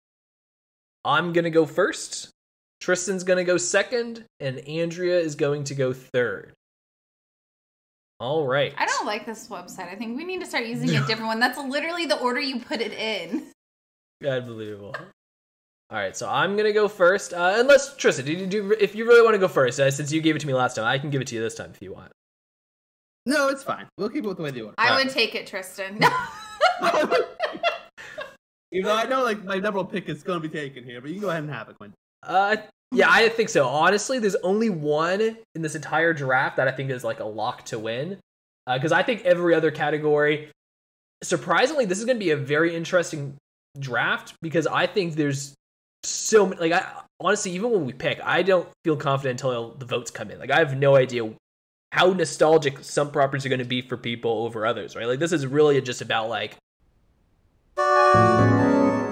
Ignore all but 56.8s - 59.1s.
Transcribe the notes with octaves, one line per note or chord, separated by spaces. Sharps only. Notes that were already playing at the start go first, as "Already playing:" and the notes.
F#4 D5
G#5
A2 F3
G#3 B3 C#4
F#3 A5